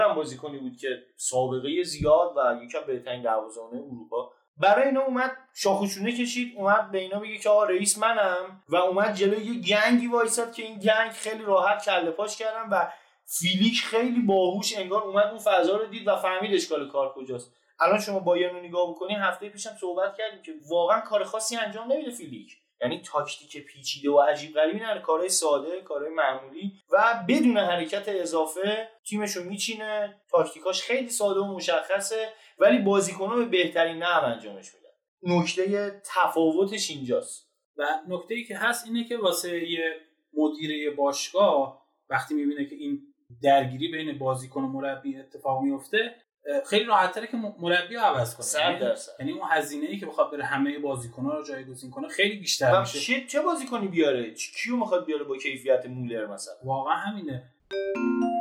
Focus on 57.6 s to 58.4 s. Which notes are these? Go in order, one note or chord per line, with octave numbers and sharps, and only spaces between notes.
G4 D5
A#3 C4 F4
F5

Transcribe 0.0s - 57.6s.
هم بازیکنی بود که سابقه زیاد و از بهترین دروازه‌بان اروپا. برای اینا اومد شاخوشونه کشید اومد به اینا بگه که آقا رئیس منم و اومد جلوی یه gang ی وایساد که این gang خیلی راحت کله پاش کردن و فیلیک خیلی باهوش انگار اومد اون فضا رو دید و فهمید اشکال کار کجاست. الان شما بایرن رو نگاه بکنی هفته پیشم صحبت کردیم که واقعا کار خاصی انجام نمیده فیلیک. یعنی تاکتیک پیچیده و عجیب غریبی نداره کارهای ساده کارهای معمولی. و بدون حرکت اضافه تیمش رو میچینه. تاکتیکاش خیلی ساده و مشخصه ولی بازیکن‌ها به بهترین نحو انجامش میدن. نکته تفاوتش اینجاست. و نکته ای که هست اینه که واسه یه مدیر باشگاه وقتی می‌بینه که این درگیری بین بازیکن و مربی اتفاق میفته خیلی راحت که مربی رو عوض کنه. یعنی, یعنی اون هزینه ای که بخواد بره همه بازیکن‌ها رو جایگزین کنه خیلی بیشتر میشه. چه بازیکنی بیاره؟ کیو می‌خواد بیاره با کیفیت مولر مثلا؟ واقعا همینه.